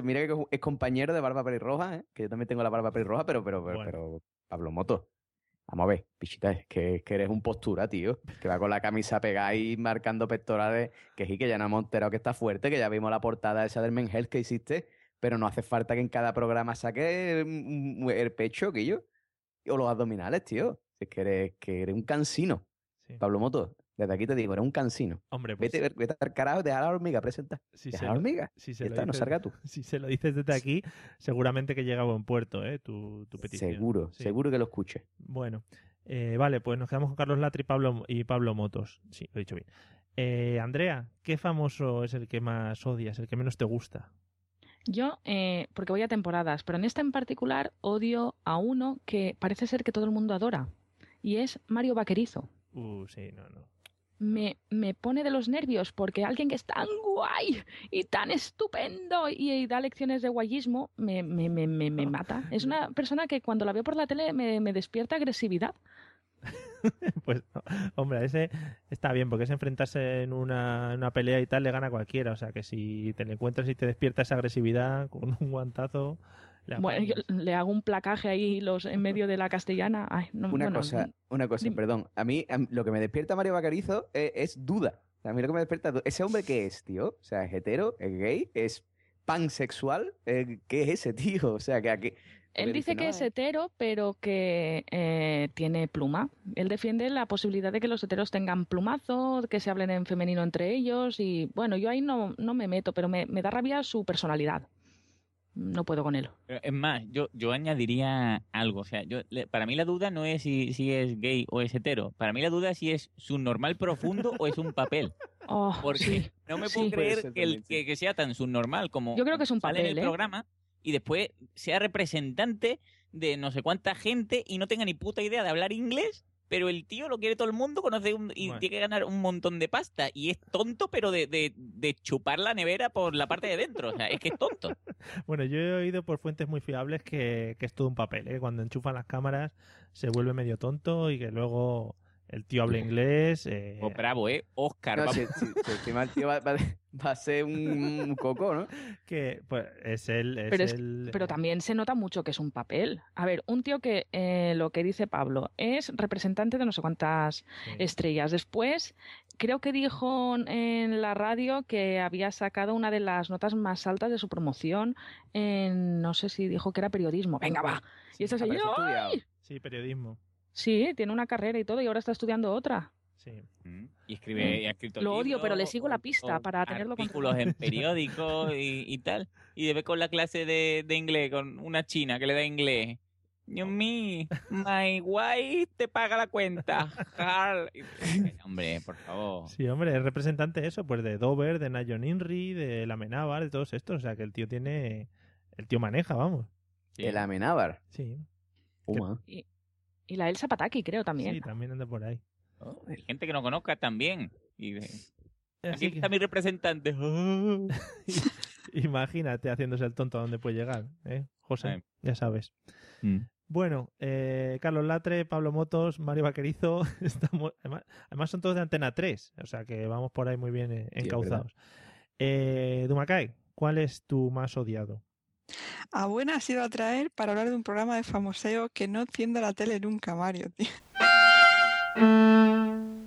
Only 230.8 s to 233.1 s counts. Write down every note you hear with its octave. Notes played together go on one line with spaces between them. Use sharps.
F5 G5
A3